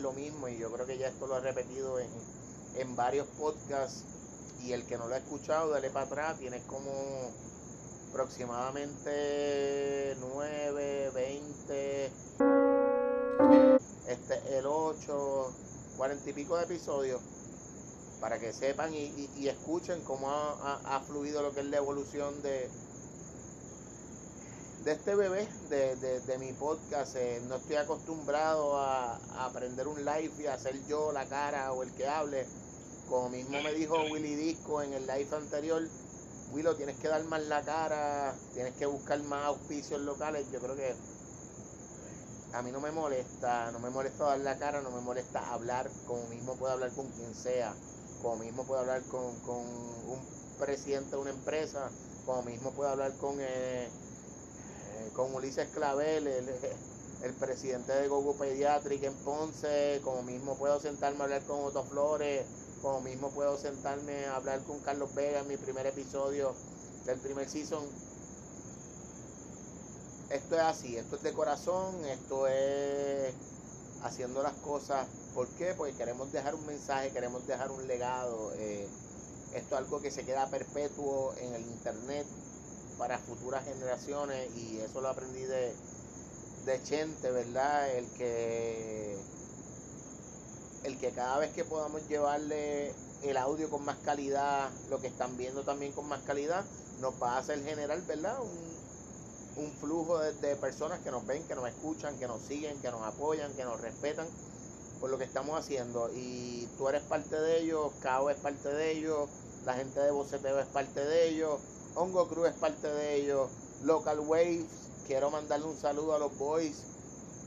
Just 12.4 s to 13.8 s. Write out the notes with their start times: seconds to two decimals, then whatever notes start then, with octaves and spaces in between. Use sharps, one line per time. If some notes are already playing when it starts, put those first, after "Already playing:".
Already playing: B3 C#4
13.39 C4 D4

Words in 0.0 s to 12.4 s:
lo mismo y yo creo que ya esto lo he repetido en, en varios podcasts y el que no lo ha escuchado, dale para atrás, tiene como aproximadamente 9, 20,